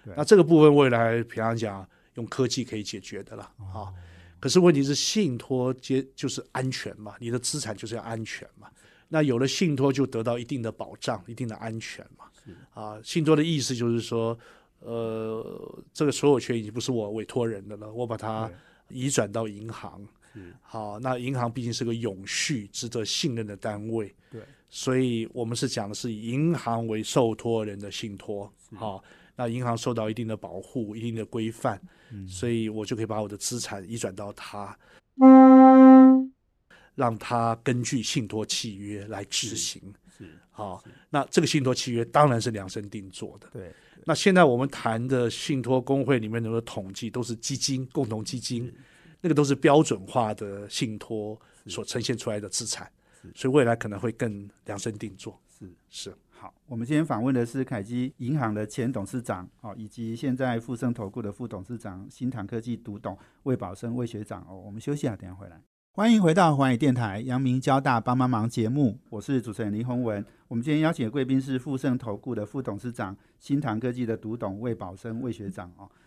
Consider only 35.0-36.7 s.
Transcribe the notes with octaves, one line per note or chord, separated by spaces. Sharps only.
C4